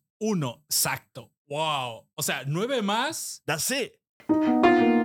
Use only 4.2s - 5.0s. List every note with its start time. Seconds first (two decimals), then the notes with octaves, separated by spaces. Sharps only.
4.29 D#4
4.47 B3
4.63 D#4 F4
4.80 A#3